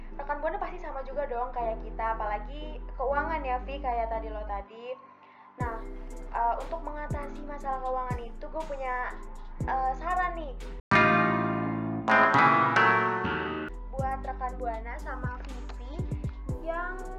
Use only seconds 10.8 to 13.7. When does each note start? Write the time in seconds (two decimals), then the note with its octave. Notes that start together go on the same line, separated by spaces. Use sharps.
10.91 A1 G3 D#4 F4
12.08 A2 G#3 C4
12.34 A#2 C#3 E3
12.76 F#3 A3 A#4
13.24 D#2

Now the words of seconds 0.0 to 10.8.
rekan buana pasti sama juga dong kayak kita apalagi keuangan ya Vi kayak tadi lo tadi. Nah uh, untuk mengatasi masalah keuangan itu gue punya uh, saran nih